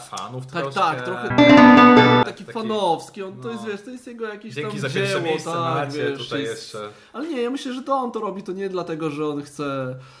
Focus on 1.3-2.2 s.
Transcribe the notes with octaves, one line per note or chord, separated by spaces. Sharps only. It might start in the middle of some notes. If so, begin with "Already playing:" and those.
Already playing: B2 G3
D4
C4
B3
B3
B2 G3 A4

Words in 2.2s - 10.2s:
taki, fanowski. On to no. jest, wiesz, to jest jego jakieś Dzięki tam za pierwsze dzieło, miejsce tak, macie, wiesz, tutaj jest- jeszcze. Ale nie, ja myślę, że to on to robi, to nie dlatego, że on chce,